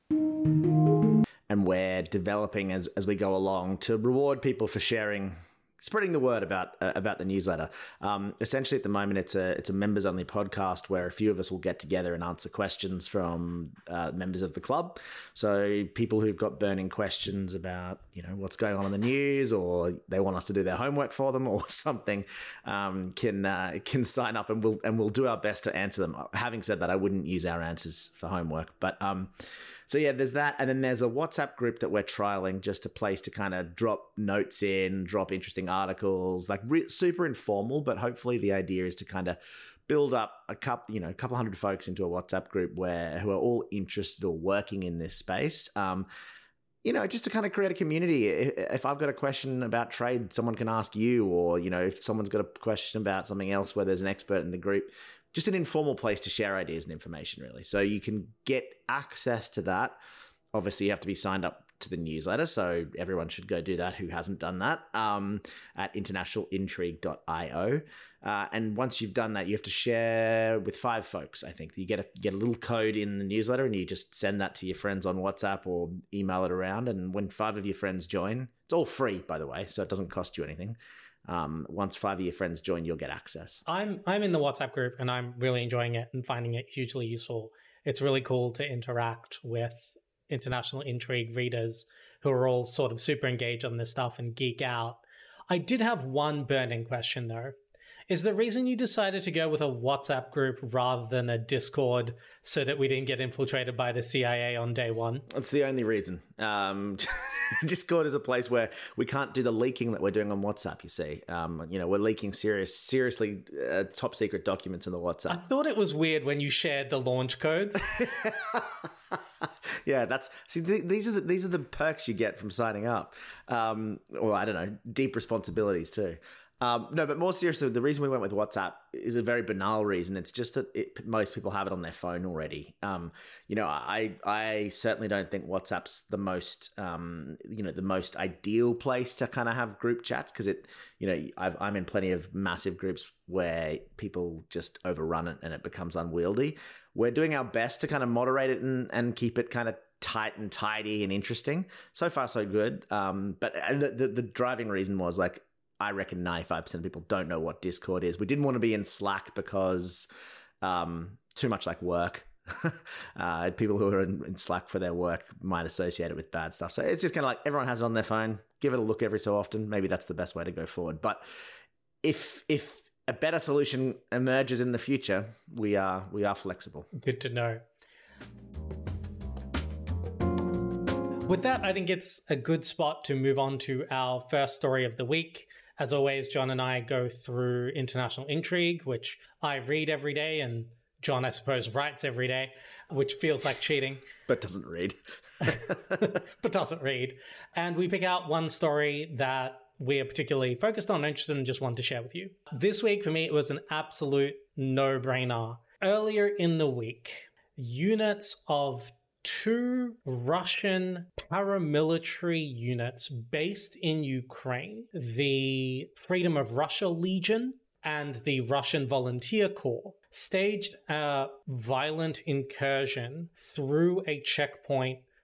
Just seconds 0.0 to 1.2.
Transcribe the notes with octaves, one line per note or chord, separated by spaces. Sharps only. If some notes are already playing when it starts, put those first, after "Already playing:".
D#4
D#3
F4
G#4
A3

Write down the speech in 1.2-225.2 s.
and we're developing as as we go along to reward people for sharing spreading the word about uh, about the newsletter. Um, essentially, at the moment, it's a it's a members only podcast where a few of us will get together and answer questions from uh, members of the club. So people who've got burning questions about you know what's going on in the news, or they want us to do their homework for them, or something, um, can uh, can sign up and we'll and we'll do our best to answer them. Having said that, I wouldn't use our answers for homework, but um, so yeah, there's that, and then there's a WhatsApp group that we're trialing, just a place to kind of drop notes in, drop interesting articles, like re- super informal. But hopefully, the idea is to kind of build up a couple, you know, a couple hundred folks into a WhatsApp group where who are all interested or working in this space. Um, you know, just to kind of create a community. If I've got a question about trade, someone can ask you, or you know, if someone's got a question about something else where there's an expert in the group, just an informal place to share ideas and information, really. So you can get access to that. Obviously, you have to be signed up to the newsletter, so everyone should go do that who hasn't done that um, at internationalintrigue.io. Uh, and once you've done that, you have to share with five folks. I think you get a you get a little code in the newsletter, and you just send that to your friends on WhatsApp or email it around. And when five of your friends join, it's all free, by the way, so it doesn't cost you anything um, once five of your friends join, you'll get access. I'm I'm in the WhatsApp group and I'm really enjoying it and finding it hugely useful. It's really cool to interact with international intrigue readers who are all sort of super engaged on this stuff and geek out. I did have one burning question though. Is the reason you decided to go with a WhatsApp group rather than a Discord so that we didn't get infiltrated by the CIA on day one? That's the only reason. Um, Discord is a place where we can't do the leaking that we're doing on WhatsApp. You see, um, you know, we're leaking serious, seriously uh, top secret documents in the WhatsApp. I thought it was weird when you shared the launch codes. yeah, that's see. Th- these are the, these are the perks you get from signing up. Um, well, I don't know, deep responsibilities too. Um, no, but more seriously, the reason we went with WhatsApp is a very banal reason. It's just that it, most people have it on their phone already. Um, you know, I I certainly don't think WhatsApp's the most um, you know the most ideal place to kind of have group chats because it you know i am in plenty of massive groups where people just overrun it and it becomes unwieldy. We're doing our best to kind of moderate it and, and keep it kind of tight and tidy and interesting. So far, so good. Um, but the, the, the driving reason was like I reckon 95% of people don't know what Discord is. We didn't want to be in Slack because um, too much like work. uh, people who are in, in, Slack for their work might associate it with bad stuff. So it's just kind of like everyone has it on their phone. Give it a look every so often. Maybe that's the best way to go forward. But if if a better solution emerges in the future, we are we are flexible. Good to know. With that, I think it's a good spot to move on to our first story of the week. As always, John and I go through International Intrigue, which I read every day, and John, I suppose, writes every day, which feels like cheating. But doesn't read. but doesn't read. And we pick out one story that we are particularly focused on, interested, and just want to share with you. This week, for me, it was an absolute no brainer. Earlier in the week, units of two Russian paramilitary units based in Ukraine the Freedom of Russia Legion and the Russian Volunteer Corps staged a violent incursion through a checkpoint